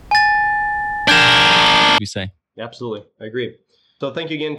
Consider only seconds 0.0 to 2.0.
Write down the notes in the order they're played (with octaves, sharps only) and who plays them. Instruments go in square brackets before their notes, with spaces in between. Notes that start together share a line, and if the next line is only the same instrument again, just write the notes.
[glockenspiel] G#5 A6
[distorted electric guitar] D4 A#4 [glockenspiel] G6 G#6 E7